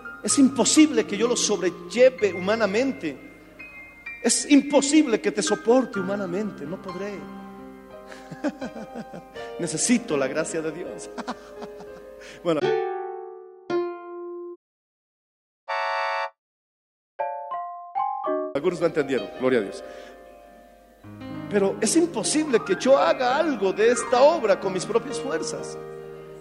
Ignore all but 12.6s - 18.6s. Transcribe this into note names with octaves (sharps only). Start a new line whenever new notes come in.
F#4 G4 A4 G#5
F4
C#5 E5 F#5 A5 A#5 D6
C#5 D5 F5 A5
F5 C6
G5 G#5 C6
D4 F#4 D#5 C#6 D6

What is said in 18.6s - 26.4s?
algunos lo entendieron, gloria a Dios. Pero es imposible que yo haga algo de esta obra con mis propias fuerzas.